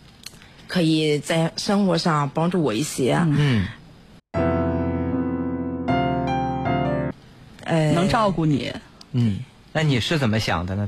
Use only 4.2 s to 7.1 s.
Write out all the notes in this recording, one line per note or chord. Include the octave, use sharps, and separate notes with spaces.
F2 C3 E3 B3 E5
F2 C3 E3 B3
D2 C3 F3 F5
G5
D2 C3 F3 F5
D5